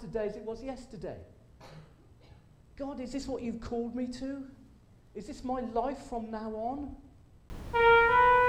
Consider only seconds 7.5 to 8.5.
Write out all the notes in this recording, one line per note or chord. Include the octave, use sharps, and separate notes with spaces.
A#4
B4